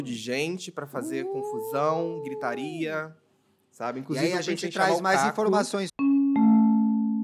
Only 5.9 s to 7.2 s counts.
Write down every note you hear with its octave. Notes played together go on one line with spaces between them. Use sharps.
C#4
A3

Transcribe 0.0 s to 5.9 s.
de gente pra fazer confusão, gritaria, sabe? E aí a gente traz o mais Caco, informações